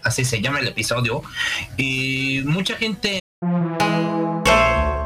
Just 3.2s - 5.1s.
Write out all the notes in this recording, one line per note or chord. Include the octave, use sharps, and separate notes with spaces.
F3
E3
G#3
A#1 A3 C5 C#5
D2